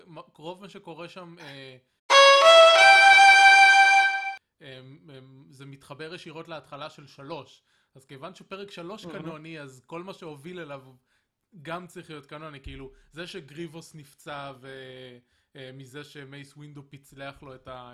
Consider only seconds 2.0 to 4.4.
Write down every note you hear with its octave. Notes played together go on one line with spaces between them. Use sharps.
C#5
E5
G5